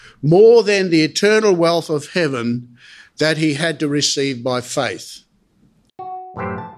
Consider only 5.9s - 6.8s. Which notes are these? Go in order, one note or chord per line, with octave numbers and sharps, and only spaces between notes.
F#4
F#2 A2 E3 G4 C5
A5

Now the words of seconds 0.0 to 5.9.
more than the eternal wealth of heaven that he had to receive by faith.